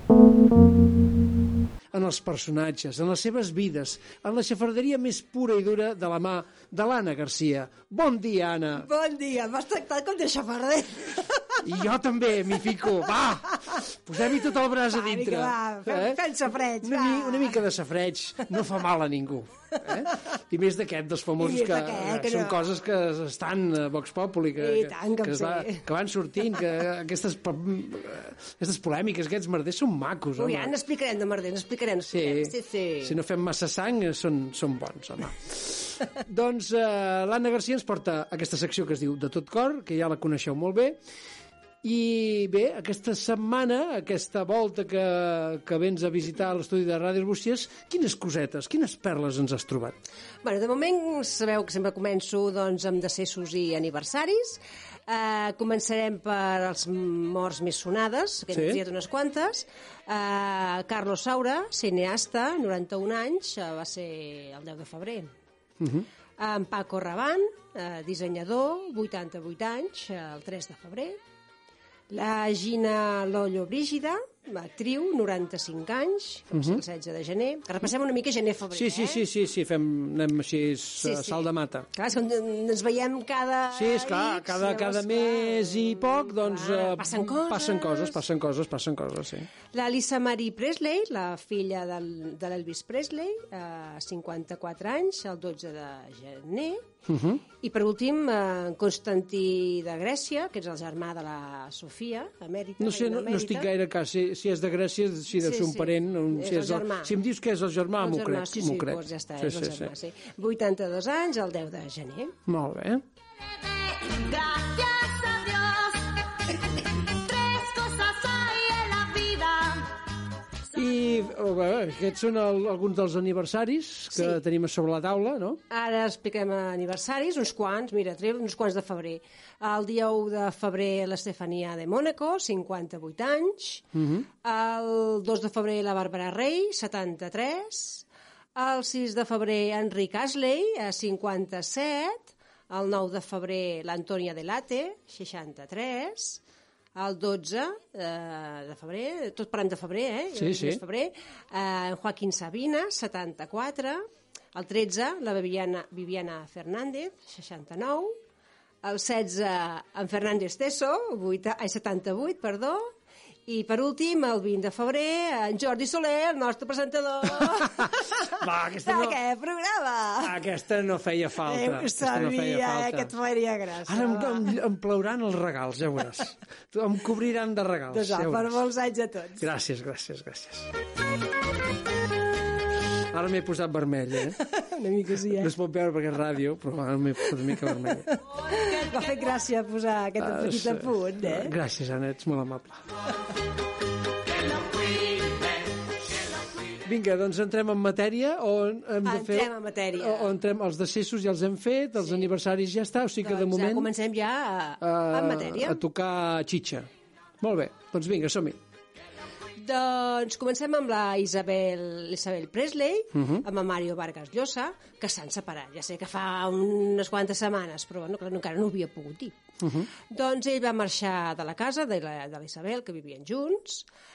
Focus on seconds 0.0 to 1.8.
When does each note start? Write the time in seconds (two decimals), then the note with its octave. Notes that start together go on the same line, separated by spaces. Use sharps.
0.10 A3 B3
0.51 F2 A#3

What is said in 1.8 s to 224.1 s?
en els personatges, en les seves vides, en la xafarderia més pura i dura de la mà de l'Anna Garcia. Bon dia, Anna! Bon dia, m'has tractat com de xafarder. I jo també m'hi fico. Va, posem-hi tot el braç a dintre. va, fem- fem safreig, una, va. mi, una mica de safreig no fa mal a ningú. Eh? I més d'aquest, dels famosos que, que són no. coses que estan a Vox Populi, que, I tant que que, va, que van sortint, que aquestes, po- aquestes polèmiques, aquests merders són macos, Ui, home. ja n'explicarem de merder, n'explicarem. Sí, sí, sí. si no fem massa sang eh, són, són bons, home. doncs eh, l'Anna Garcia ens porta aquesta secció que es diu De tot cor, que ja la coneixeu molt bé, i bé, aquesta setmana, aquesta volta que, que vens a visitar l'estudi de Ràdio Arbúcies, quines cosetes, quines perles ens has trobat? Bueno, de moment sabeu que sempre començo doncs, amb decessos i aniversaris. Uh, començarem per els morts més sonades, que Sí. hem triat unes quantes. Uh, Carlos Saura, cineasta, 91 anys, uh, va ser el 10 de febrer. Uh -huh. En Paco Rabanne, uh, dissenyador, 88 anys, el 3 de febrer. La Gina Lollo Brígida, actriu, 95 anys, que va ser el 16 de gener. Repassem una mica gener-febrer, Sí, sí, eh? sí, sí, sí fem, anem així, sí, Sí, sí. sí. salt de mata. Clar, és que ens veiem cada... Sí, és clar, X, cada, llavors, cada clar, mes i poc, doncs... clar, eh, passen coses. Passen coses, passen coses, passen coses, sí. La Lisa Marie Presley, la filla del, de l'Elvis Presley, eh, 54 anys, el 12 de gener. Uh -huh. I per últim, eh, Constantí de Grècia, que és el germà de la Sofia, emèrita. No sé, no, no estic gaire cas. Si, si és de Grècia, si deu Sí, ser un sí. parent. Un, És si, el és el, germà. si em dius que és el germà, El m'ho crec. Sí, sí, crec. doncs ja està, sí, és el sí, germà, sí. sí. 82 anys, el 10 de gener. Molt bé. Gracias I oh, bé, aquests són el, alguns dels aniversaris que Sí. tenim a sobre la taula, no? Ara expliquem aniversaris, uns quants, mira, treu uns quants de febrer. El dia 1 de febrer l'Estefania de Mònaco, 58 anys. Uh -huh. El 2 de febrer la Bàrbara Rey, 73. El 6 de febrer Enric Asley, eh, 57. El 9 de febrer l'Antònia Delate, 63. El 12 eh, de febrer, tot parlem de febrer, eh? Sí, sí. de febrer. Eh, Joaquín Sabina, 74. El 13, la Viviana, Viviana Fernández, 69. El 16, en Fernández Teso, 8, ai, 78, perdó. I per últim, el 20 de febrer, en Jordi Soler, el nostre presentador Va, aquesta no, d'aquest programa. aquesta no feia falta. Eh, ho aquesta no feia sabia, eh, falta. que et faria gràcia. Ara em, va. em, em plauran els regals, ja veuràs. em cobriran de regals. Doncs va, ja per molts anys a tots. Gràcies, gràcies, gràcies. Ara m'he posat vermell, eh? Una mica sí, eh? No es pot veure perquè és ràdio, però ara m'he posat una mica vermell. M'ha fet gràcia posar aquest Ah, petit sí. apunt, eh? Gràcies, Anna, ets molt amable. Vinga, doncs entrem en matèria o hem de fer... Entrem en matèria. O, o entrem, els decessos ja els hem fet, els aniversaris ja està, o sigui que de Doncs, moment... ja comencem ja a, eh, en matèria. A tocar xitxa. Molt bé, doncs vinga, som-hi. Doncs comencem amb la Isabel, Isabel Presley, Mhm. amb en Mario Vargas Llosa, que s'han separat. Ja sé que fa unes quantes setmanes, però bueno, clar, encara no ho havia pogut dir. Uh -huh. Doncs ell va marxar de la casa de la, de la Isabel, que vivien junts.